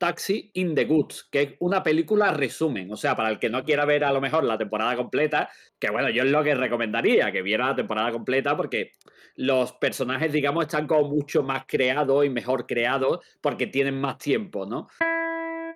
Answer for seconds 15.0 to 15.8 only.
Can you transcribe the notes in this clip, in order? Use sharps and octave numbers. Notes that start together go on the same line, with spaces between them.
E4